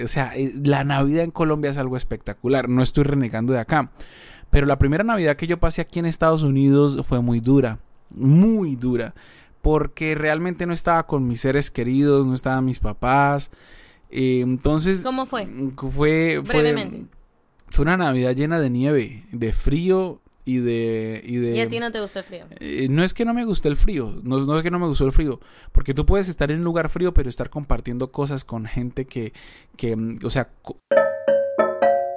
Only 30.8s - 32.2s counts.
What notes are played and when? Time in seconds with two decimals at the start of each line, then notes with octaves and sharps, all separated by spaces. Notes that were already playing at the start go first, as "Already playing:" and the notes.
30.91 C#5
30.97 D#5
31.28 C#5
31.58 F#4 A#4 C#5 D#5
31.82 C#5 F5